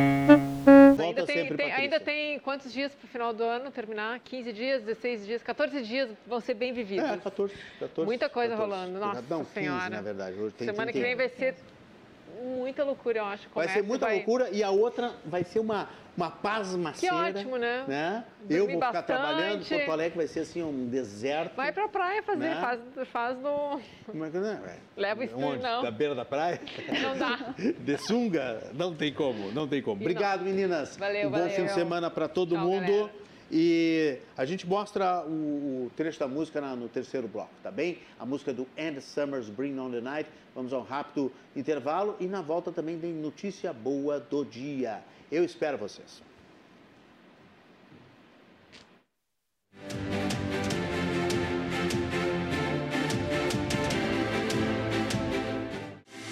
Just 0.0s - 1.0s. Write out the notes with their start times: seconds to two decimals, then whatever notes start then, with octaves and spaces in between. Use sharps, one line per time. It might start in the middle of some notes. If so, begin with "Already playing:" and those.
Already playing: C#3
0.28 D4
0.67 C#4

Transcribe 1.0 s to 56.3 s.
Volta ainda tem, sempre, tem- ainda tem quantos dias para o final do ano terminar? 15 dias, 16 dias, 14 dias vão ser bem vividos. É, 14, 14. Muita coisa 14. rolando, nossa Não, 15 senhora. na verdade. Hoje tem Semana que 31. vem vai ser muita loucura, eu acho. Vai ser Comércio muita loucura e a outra vai ser uma, uma pasmaceira. Que ótimo, né? Eu Dormir vou ficar bastante. trabalhando, Porto Alegre vai ser assim um deserto. Vai pra praia fazer, Né? faz, faz no... Como é que é? Leva o estúdio, Onde? não. Da beira da praia? Não dá. De sunga? Não tem como, não tem como. Obrigado, meninas. Valeu, um bom valeu. fim de semana para todo Tchau, mundo. galera. E a gente mostra o, o trecho da música na- no terceiro bloco, tá bem? A música do Andy Summers, Bring On The Night. Vamos a um rápido intervalo e na volta também tem notícia boa do dia. Eu espero vocês.